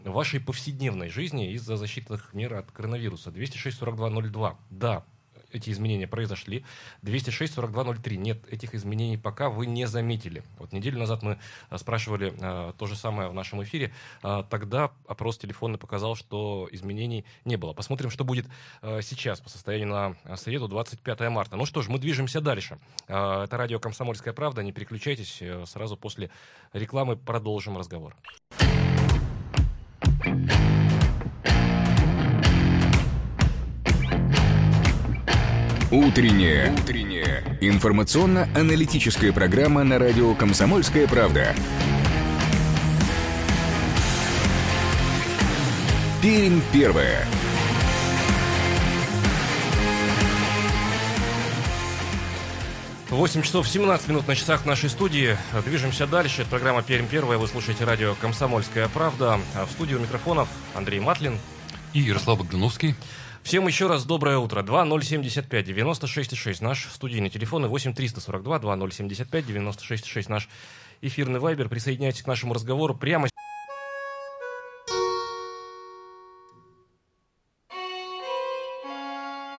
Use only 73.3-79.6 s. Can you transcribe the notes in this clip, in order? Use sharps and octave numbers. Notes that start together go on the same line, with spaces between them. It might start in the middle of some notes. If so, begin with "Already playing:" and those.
G#5
C#5
B4
F#4 A#4
F#4 F#5
B4 C5
C#4 F5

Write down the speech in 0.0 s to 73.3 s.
в вашей повседневной жизни из-за защитных мер от коронавируса? 206-4202. Да, эти изменения произошли. 206-4203. Нет, этих изменений пока вы не заметили. Вот неделю назад мы э, спрашивали э, то же самое в нашем эфире. Э, тогда опрос телефонный показал, что изменений не было. Посмотрим, что будет э, сейчас по состоянию на среду 25 марта. Ну что ж, мы движемся дальше. Э, это радио «Комсомольская правда». Не переключайтесь. Э, сразу после рекламы продолжим разговор. Утренняя. Утренняя. Информационно-аналитическая программа на радио «Комсомольская правда». Пермь первая. Восемь часов 17 минут на часах в нашей студии. Движемся дальше. Это программа «Пермь первая». Вы слушаете радио «Комсомольская правда». А в студии у микрофонов Андрей Матлин. И Ярослав Богдановский. Всем еще раз доброе утро. 2075 96 наш студийный телефон и 8 342 2075 96 наш эфирный вайбер. Присоединяйтесь к нашему разговору. Прямо